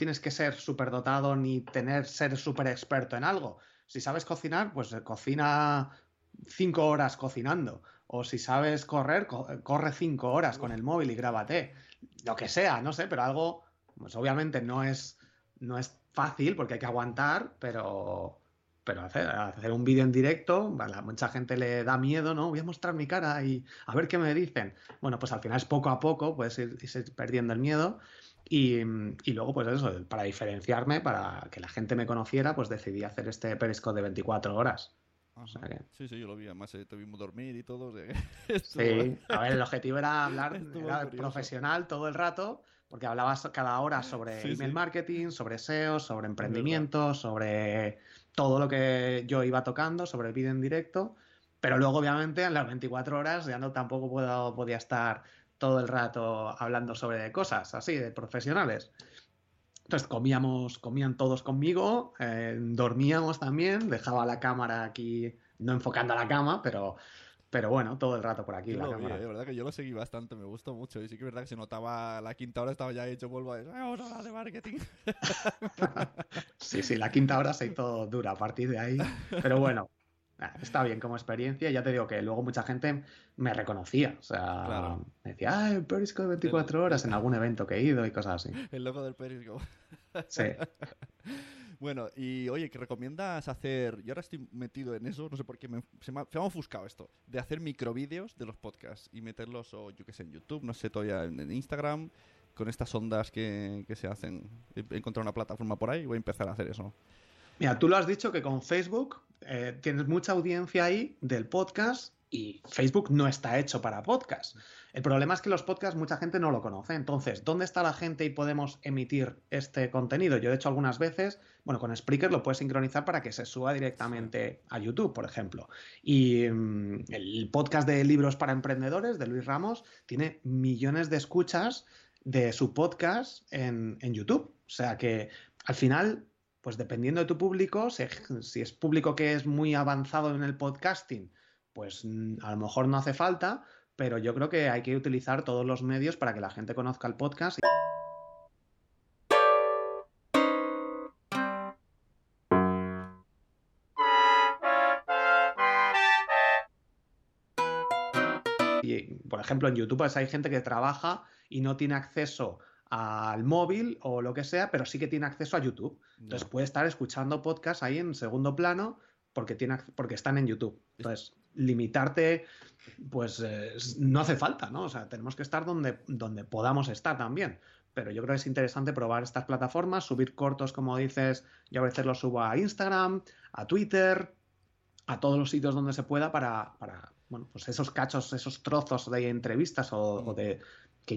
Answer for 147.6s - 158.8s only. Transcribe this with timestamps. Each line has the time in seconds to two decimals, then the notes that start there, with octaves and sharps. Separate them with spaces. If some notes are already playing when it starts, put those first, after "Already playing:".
147.63 D5 E5 B5 C6
149.30 G4 A4 B4 C#5 D5 F5
150.34 C#4 D#4 B4 C5
151.32 G3 C4
152.51 F#2
153.99 C#4 D4 G#4 A4 B5
154.63 C#4 E4 F4 C#5 D5 F5
155.09 C#4 A4 C5 F5
155.57 G3 B3 B4 G5 C6
155.92 G4 A5
156.29 C#5 D#5 E5 G5 A5
157.58 E3 B4
157.91 F5
158.13 D#3 E3 F#3 C4 D#4
158.46 A#4
158.59 B3 D4 E4 D5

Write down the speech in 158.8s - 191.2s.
Y, por ejemplo, en YouTube pues, hay gente que trabaja y no tiene acceso al móvil o lo que sea, pero sí que tiene acceso a YouTube. Entonces puede estar escuchando podcast ahí en segundo plano porque, tiene, porque están en YouTube. Entonces, limitarte, pues eh, no hace falta, ¿no? O sea, tenemos que estar donde, donde podamos estar también. Pero yo creo que es interesante probar estas plataformas, subir cortos, como dices, yo a veces los subo a Instagram, a Twitter, a todos los sitios donde se pueda para, para bueno, pues esos cachos, esos trozos de entrevistas o, de que